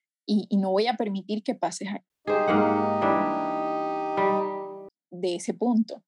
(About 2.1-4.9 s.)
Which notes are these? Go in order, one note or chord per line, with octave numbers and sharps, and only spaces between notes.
D#4 G4 G#4 C5 D#5
G#2 A#3 F#5
E3 G3 D4
G3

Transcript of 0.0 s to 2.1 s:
y, y, no voy a permitir que pases